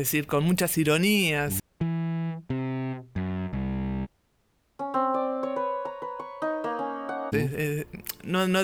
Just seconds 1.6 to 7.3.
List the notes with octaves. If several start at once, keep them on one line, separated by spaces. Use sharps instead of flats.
E3
C3
F#2
C2
C#4
C4
D5
C#5
B4
A#5
B4
C#6
D#4
A#3
C#4
F#5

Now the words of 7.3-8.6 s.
eh, eh, no, no